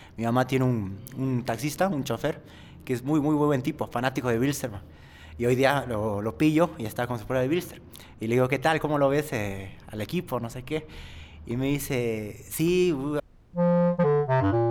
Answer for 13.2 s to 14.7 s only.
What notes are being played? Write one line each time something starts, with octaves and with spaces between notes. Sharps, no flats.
F3
F3
D3
C3
G2
A#2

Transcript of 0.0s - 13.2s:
Mi mamá tiene un, taxista, un chofer, que es muy, muy, buen tipo, fanático de Bilsterman. Y hoy día lo, pillo y está con su prueba de Bilster. Y le digo, ¿qué tal? ¿Cómo lo ves eh, al equipo? No sé qué. Y me dice, sí,